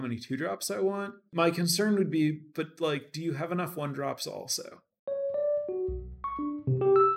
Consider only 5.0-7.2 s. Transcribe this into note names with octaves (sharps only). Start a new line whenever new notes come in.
C#5
D5
F#4
B1
C#6
D4
C3
G4
E6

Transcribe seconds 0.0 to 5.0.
many two drops I want, my concern would be, but like, do you have enough one drops also?